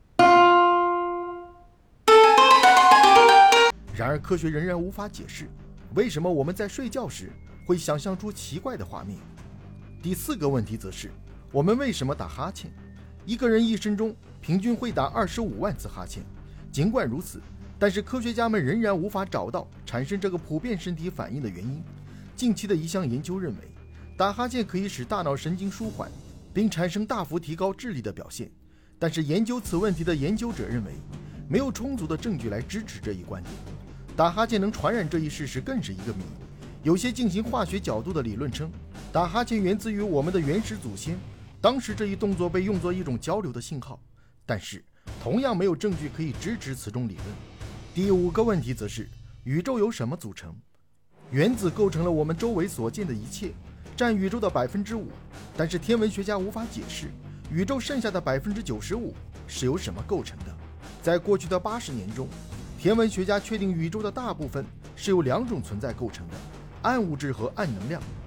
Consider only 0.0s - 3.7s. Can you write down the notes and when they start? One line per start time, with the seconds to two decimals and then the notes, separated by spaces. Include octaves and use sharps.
0.19 F4
2.08 A4
2.24 G#5
2.38 C5
2.51 B5
2.63 F#5
2.77 C6
2.91 G#5
3.03 G4
3.15 A#4
3.29 G5
3.52 A#4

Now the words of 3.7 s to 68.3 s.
然而，科学仍然无法解释为什么我们在睡觉时会想象出奇怪的画面。第四个问题则是我们为什么打哈欠？一个人一生中平均会打二十五万次哈欠。尽管如此，但是科学家们仍然无法找到产生这个普遍身体反应的原因。近期的一项研究认为，打哈欠可以使大脑神经舒缓，并产生大幅提高智力的表现。但是，研究此问题的研究者认为，没有充足的证据来支持这一观点。打哈欠能传染这一事实更是一个谜。有些进行化学角度的理论称，打哈欠源自于我们的原始祖先，当时这一动作被用作一种交流的信号。但是，同样没有证据可以支持此种理论。第五个问题则是，宇宙由什么组成？原子构成了我们周围所见的一切，占宇宙的百分之五。但是天文学家无法解释宇宙剩下的百分之九十五是由什么构成的。在过去的八十年中，天文学家确定宇宙的大部分是由两种存在构成的：暗物质和暗能量。